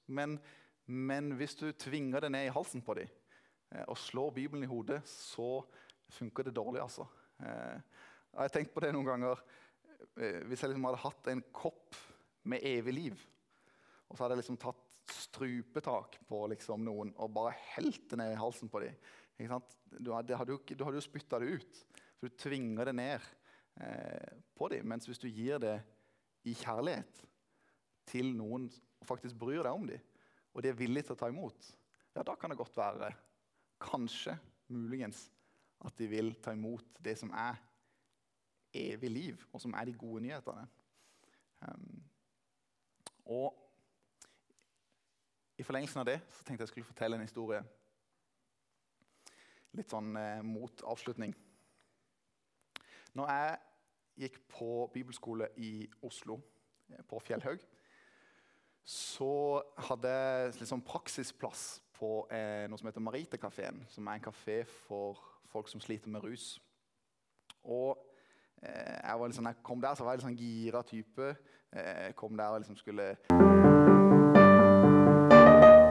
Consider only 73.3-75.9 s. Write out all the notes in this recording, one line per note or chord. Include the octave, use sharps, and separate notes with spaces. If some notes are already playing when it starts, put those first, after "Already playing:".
Already playing: F2
G3
D3
G3
D3
G2 D5
G2
D3
D3
D#2 D5
D#5
D#2
D#5